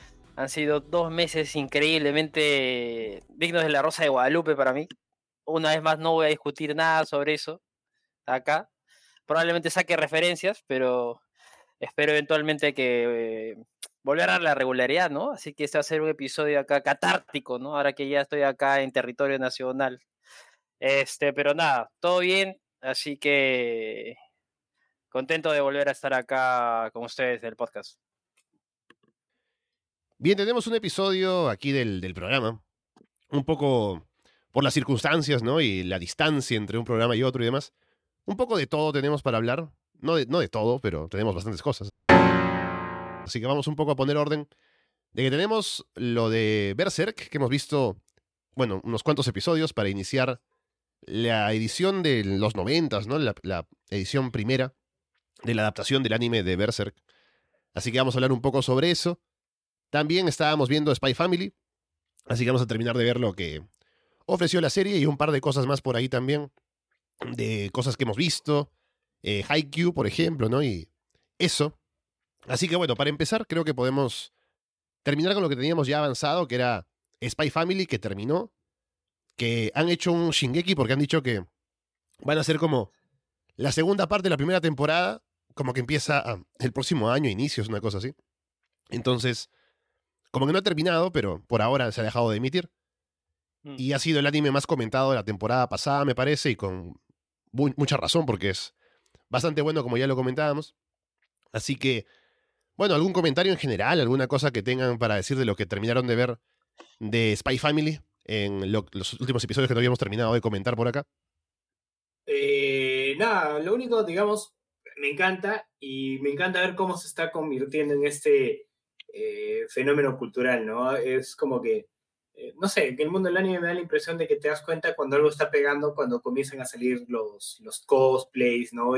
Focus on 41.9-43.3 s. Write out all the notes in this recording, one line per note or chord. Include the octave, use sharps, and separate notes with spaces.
F2 A#2 F#3 C#4 A5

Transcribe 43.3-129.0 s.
Así que vamos un poco a poner orden. De que tenemos lo de Berserk, que hemos visto, bueno, unos cuantos episodios para iniciar la edición de los noventas, ¿no? La, edición primera de la adaptación del anime de Berserk. Así que vamos a hablar un poco sobre eso. También estábamos viendo Spy Family, así que vamos a terminar de ver lo que ofreció la serie y un par de cosas más por ahí también, de cosas que hemos visto, eh, Haikyuu, por ejemplo, ¿no? Y eso. Así que bueno, para empezar, creo que podemos terminar con lo que teníamos ya avanzado, que era Spy Family, que terminó, que han hecho un Shingeki porque han dicho que van a ser como la segunda parte de la primera temporada, como que empieza ah, el próximo año, inicios, una cosa así. Entonces, como que no ha terminado, pero por ahora se ha dejado de emitir. Mm. Y ha sido el anime más comentado de la temporada pasada, me parece, y con mu- mucha razón, porque es bastante bueno, como ya lo comentábamos. Así que, bueno, algún comentario en general, alguna cosa que tengan para decir de lo que terminaron de ver de Spy Family en lo- los últimos episodios que no habíamos terminado de comentar por acá. Eh, nada, lo único, digamos, me encanta y me encanta ver cómo se está convirtiendo en este eh, fenómeno cultural, ¿no? Es como que, eh, no sé, que el mundo del anime me da la impresión de que te das cuenta cuando algo está pegando, cuando comienzan a salir los, los cosplays, ¿no?